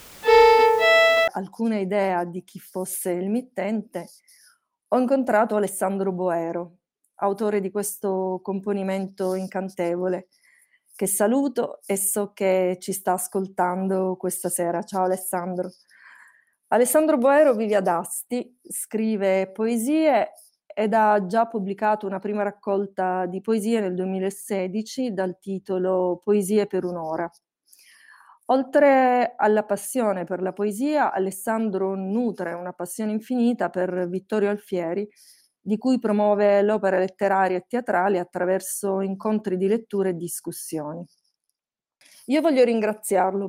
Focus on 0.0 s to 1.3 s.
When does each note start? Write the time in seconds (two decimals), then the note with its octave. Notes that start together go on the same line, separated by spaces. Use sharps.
0.24 A4 A#4
0.80 E5